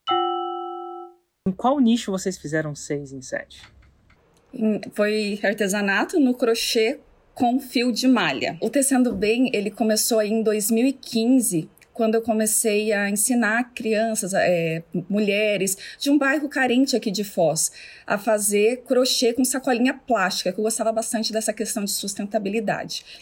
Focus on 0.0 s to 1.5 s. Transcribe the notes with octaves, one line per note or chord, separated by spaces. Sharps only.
F4 F#5 G5 E6 F#7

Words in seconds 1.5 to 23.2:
Em qual nicho vocês fizeram seis em sete? Foi artesanato no crochê com fio de malha. O Tecendo Bem, ele começou aí em 2015 quando eu comecei a ensinar crianças, é, mulheres de um bairro carente aqui de Foz, a fazer crochê com sacolinha plástica, que eu gostava bastante dessa questão de sustentabilidade.